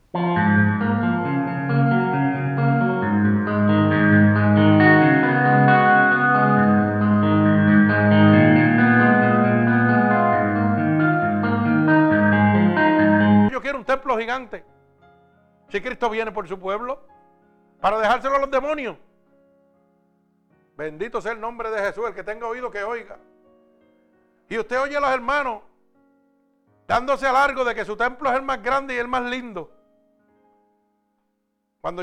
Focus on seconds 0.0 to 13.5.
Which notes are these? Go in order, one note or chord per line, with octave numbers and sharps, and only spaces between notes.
F3
G#2
G#2
A#3
F3
C#3
C#3
A#3
F#3
C#3
C#3
A#3
F#3
G#2
G#2
G#3
D#3
G#2
G#2
G#3
D#3
F#4
C#3
B3
G#3
F#4
C#3
B3
G#3
G#2
G#2
G#3
D#3
G#2
G#2
G#3
D#3
A#2
A#2
B3
G#3
A#2
A#2
B3
G#3
F4
G#2
A#3
D#3
F4
G#2
A#3
D#3
D#4
G#2
G#3
F3
D#4
G#2
G#3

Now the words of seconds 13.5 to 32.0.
yo quiero un templo gigante? Si Cristo viene por su pueblo para dejárselo a los demonios. Bendito sea el nombre de Jesús, el que tenga oído que oiga. Y usted oye a los hermanos dándose a largo de que su templo es el más grande y el más lindo. Cuando